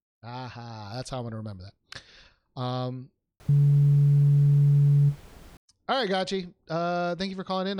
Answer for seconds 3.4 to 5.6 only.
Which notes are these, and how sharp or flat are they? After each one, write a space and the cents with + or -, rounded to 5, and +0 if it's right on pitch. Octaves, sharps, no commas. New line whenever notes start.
D3 -45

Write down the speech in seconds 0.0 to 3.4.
Aha, that's how I'm gonna remember that. Um,